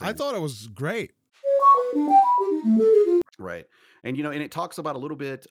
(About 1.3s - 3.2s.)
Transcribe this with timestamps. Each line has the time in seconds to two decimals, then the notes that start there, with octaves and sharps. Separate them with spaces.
1.44 C#5
1.61 C#6
1.76 B4
1.94 D4
2.09 G5
2.23 B5
2.39 G4
2.51 D#4
2.64 A3
2.78 A4
2.92 G#4
3.05 F4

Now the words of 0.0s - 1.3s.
I thought it was great.